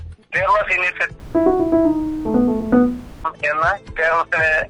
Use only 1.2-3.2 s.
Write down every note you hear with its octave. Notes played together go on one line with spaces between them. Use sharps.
E4
F#4
E4
E4
D#4
A3
B3
A3
A3
B3